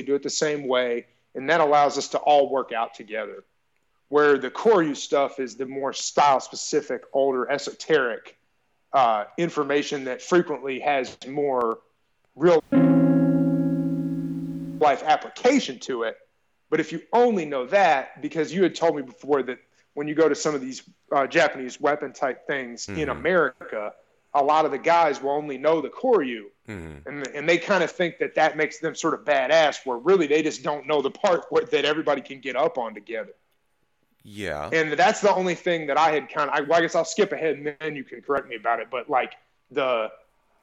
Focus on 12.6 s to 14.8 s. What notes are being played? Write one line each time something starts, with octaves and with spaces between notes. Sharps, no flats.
E3 C4 C#4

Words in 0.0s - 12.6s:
do it the same way and that allows us to all work out together. Where the Koryu stuff is the more style specific, older, esoteric uh, information that frequently has more real